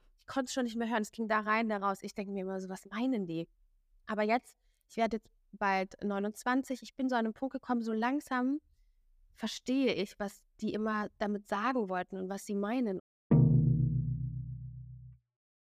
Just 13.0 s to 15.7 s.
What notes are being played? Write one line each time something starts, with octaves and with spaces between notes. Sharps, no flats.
B1 C3 D#3 A#3